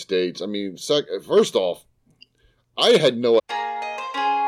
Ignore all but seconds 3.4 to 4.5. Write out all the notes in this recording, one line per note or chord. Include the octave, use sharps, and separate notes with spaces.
A#3 F4 G#4 A#5
D#5
C5
C#4 G#4 C5